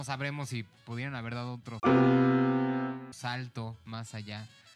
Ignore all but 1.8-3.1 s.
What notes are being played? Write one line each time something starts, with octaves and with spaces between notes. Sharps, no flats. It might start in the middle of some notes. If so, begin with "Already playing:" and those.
C3 B3 F4 D6